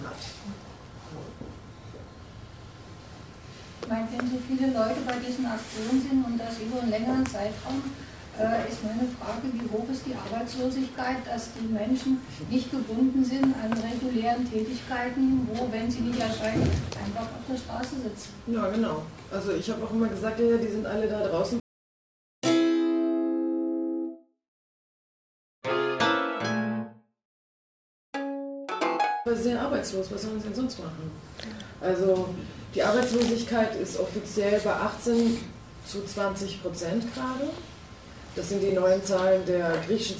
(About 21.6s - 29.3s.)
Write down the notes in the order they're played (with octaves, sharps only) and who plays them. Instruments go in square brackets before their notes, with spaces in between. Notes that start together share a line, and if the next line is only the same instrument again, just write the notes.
[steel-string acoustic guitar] C4 E4 G#4 C5
[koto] C3 [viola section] F4 G#4 D5
[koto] A#3 B4 A5 [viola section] C#4 E4 E5
[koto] A#2 G#5 [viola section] G#3 A3
[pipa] C#4
F#3 A4
C3 E3 F3 A3
F#5 G#5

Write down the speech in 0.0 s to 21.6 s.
hat. Ich meine, wenn so viele Leute bei diesen Aktionen sind und das über einen längeren Zeitraum, äh, ist meine Frage, wie hoch ist die Arbeitslosigkeit, dass die Menschen nicht gebunden sind an regulären Tätigkeiten, wo, wenn sie nicht erscheinen, einfach auf der Straße sitzen. Ja, genau. Also ich habe auch immer gesagt, ja, die sind alle da draußen,